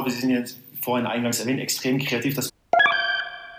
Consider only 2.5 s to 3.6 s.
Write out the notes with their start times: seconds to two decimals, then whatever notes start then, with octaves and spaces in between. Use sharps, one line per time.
2.73 F5
2.79 G#6
2.86 D6
2.92 G6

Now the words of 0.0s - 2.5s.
Wir sind jetzt vorhin eingangs erwähnt, extrem kreativ. Das